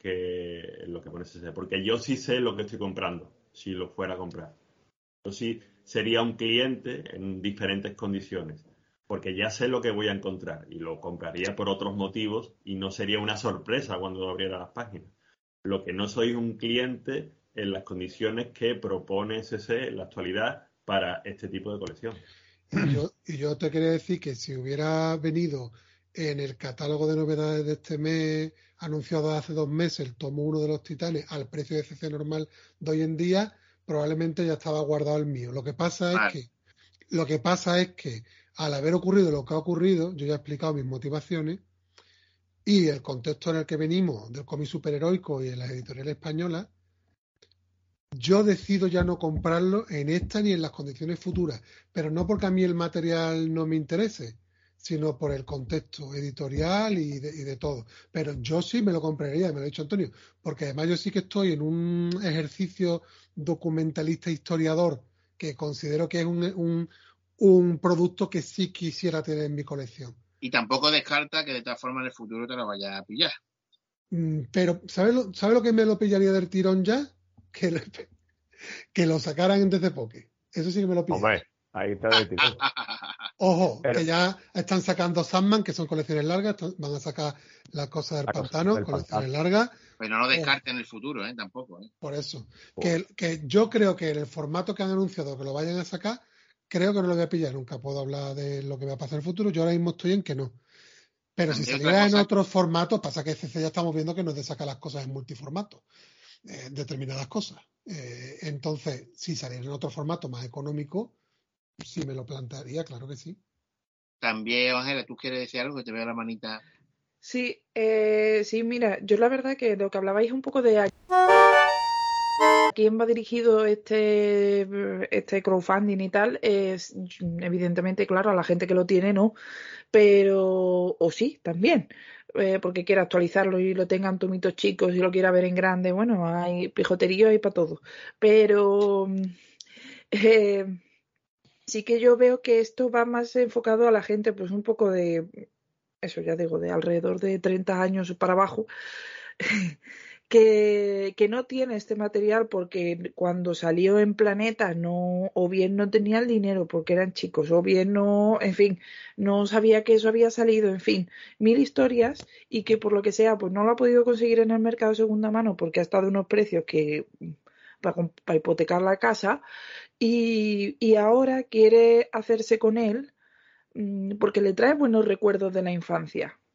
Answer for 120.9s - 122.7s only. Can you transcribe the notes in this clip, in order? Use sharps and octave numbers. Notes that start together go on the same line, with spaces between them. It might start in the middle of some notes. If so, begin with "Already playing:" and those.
F#4
G4 A#4 D5
D5 F#5 A5
A#5
D#4 A4 B5 C6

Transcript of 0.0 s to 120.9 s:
que, en lo que pone ese porque yo sí sé lo que estoy comprando, si lo fuera a comprar. Yo sí sería un cliente en diferentes condiciones, porque ya sé lo que voy a encontrar y lo compraría por otros motivos y no sería una sorpresa cuando abriera las páginas. Lo que no soy un cliente en las condiciones que propone SC en la actualidad para este tipo de colección. Y yo, te quería decir que si hubiera venido en el catálogo de novedades de este mes, anunciado hace dos meses, el tomo uno de los titanes al precio de CC normal de hoy en día, probablemente ya estaba guardado el mío. Lo que pasa es que, lo que pasa es que al haber ocurrido lo que ha ocurrido, yo ya he explicado mis motivaciones y el contexto en el que venimos del cómic superheroico y en las editoriales españolas, yo decido ya no comprarlo en esta ni en las condiciones futuras, pero no porque a mí el material no me interese, sino por el contexto editorial y de, todo. Pero yo sí me lo compraría, me lo ha dicho Antonio, porque además yo sí que estoy en un ejercicio documentalista historiador que considero que es un, un, producto que sí quisiera tener en mi colección. Y tampoco descarta que de todas formas en el futuro te lo vaya a pillar. Mm, pero, ¿sabes lo, ¿sabe lo que me lo pillaría del tirón ya? que, que lo sacaran desde Poke. Eso sí que me lo pido. Hombre, ahí está el título. Ojo, que ya están sacando Sandman, que son colecciones largas, van a sacar las cosas del pantano, colecciones largas. Pero no lo descarten en el futuro, ¿eh? Tampoco, ¿eh? Por eso. Que, que, yo creo que en el formato que han anunciado que lo vayan a sacar, creo que no lo voy a pillar. Nunca puedo hablar de lo que va a pasar en el futuro. Yo ahora mismo estoy en que no. Pero si saliera en otros formatos, pasa que CC ya estamos viendo que nos de sacar las cosas en multiformato. Eh, determinadas cosas. Eh, entonces, si saliera en otro formato más económico, sí me lo plantearía, claro que sí. También, Ángela, ¿tú quieres decir algo? Que te veo la manita. Sí, eh, sí, mira, yo la verdad que lo que hablabais un poco de a